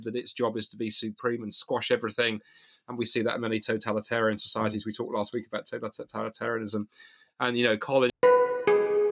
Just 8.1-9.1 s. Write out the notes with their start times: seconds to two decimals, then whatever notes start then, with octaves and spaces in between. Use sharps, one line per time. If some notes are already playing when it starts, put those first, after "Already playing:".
8.23 B4
8.67 G#4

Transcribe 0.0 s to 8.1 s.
that its job is to be supreme and squash everything. And we see that in many totalitarian mm. societies. We talked last week about totalitarianism. And you know, Colin